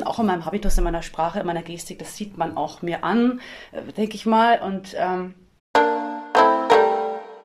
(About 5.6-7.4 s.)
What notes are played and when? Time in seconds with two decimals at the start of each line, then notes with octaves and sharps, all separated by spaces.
5.75 A#3 D4
6.35 A3 C4 E4
6.70 G3 A3 A#4